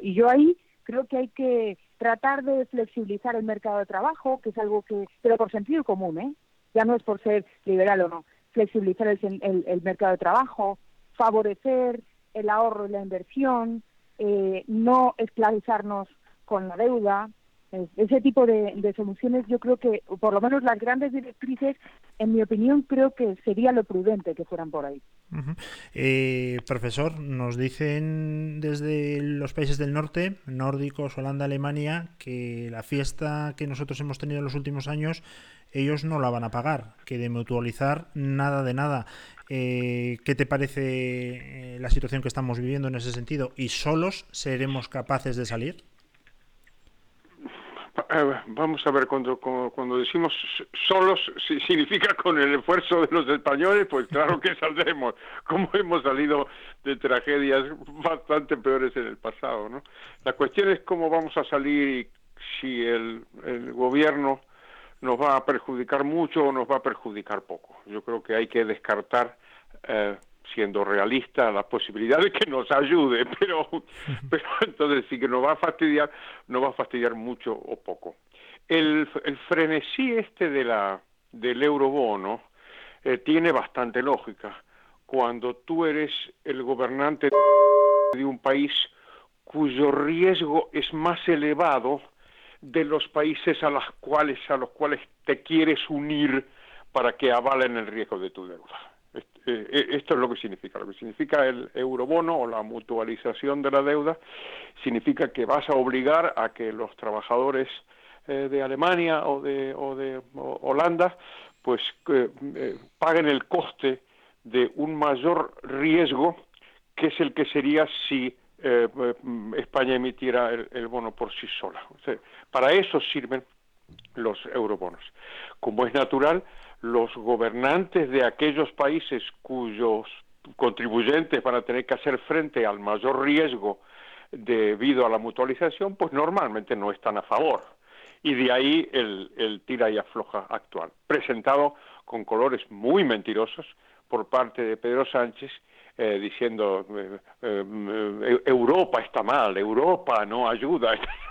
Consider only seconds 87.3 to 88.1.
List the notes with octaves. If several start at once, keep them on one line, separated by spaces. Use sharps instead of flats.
G#4 D5 C6